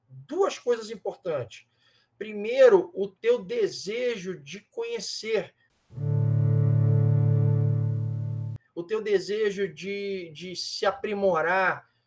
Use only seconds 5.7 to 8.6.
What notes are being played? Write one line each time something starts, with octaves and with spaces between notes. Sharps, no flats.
A2 D3